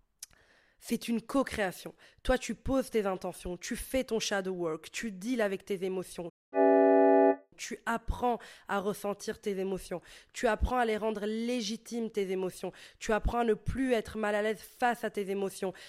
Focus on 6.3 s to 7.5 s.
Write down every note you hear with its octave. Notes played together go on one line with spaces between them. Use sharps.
C#4 G4 B4 D5 E5 G#5